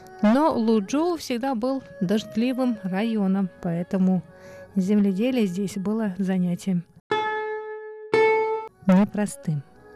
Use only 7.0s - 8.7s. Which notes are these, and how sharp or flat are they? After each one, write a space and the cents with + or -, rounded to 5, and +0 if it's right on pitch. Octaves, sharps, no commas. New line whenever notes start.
A4 -35
A4 +0